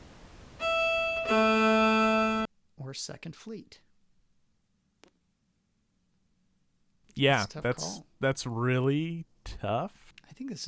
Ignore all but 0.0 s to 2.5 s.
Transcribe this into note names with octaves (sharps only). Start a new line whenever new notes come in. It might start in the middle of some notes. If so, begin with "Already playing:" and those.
E5
A3 E5